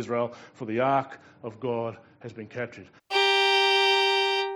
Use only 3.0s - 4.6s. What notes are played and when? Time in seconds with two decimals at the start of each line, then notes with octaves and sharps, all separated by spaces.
3.11 G4 A#5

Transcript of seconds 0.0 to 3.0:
Israel for the ark of God has been captured.